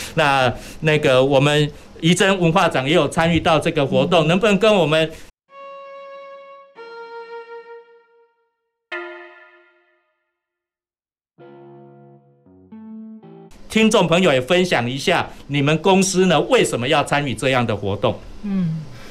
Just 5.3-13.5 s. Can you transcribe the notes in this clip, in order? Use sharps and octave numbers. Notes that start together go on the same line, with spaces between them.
C#5
A#4
F4 D#5 F5 A5 B5
C#2 F4 B4
F#2
A3
E3 G4